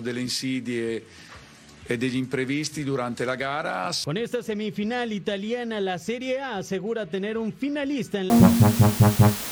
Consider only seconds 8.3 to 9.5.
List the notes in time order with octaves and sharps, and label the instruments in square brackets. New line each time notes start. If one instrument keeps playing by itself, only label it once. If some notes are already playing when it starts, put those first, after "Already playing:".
Already playing: [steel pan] A#3
[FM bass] F#2
G#2
G#2
G#2
G#2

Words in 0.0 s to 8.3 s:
delle insidie e degli imprevisti durante la gara. Con esta semifinal italiana, la Serie A asegura tener un finalista en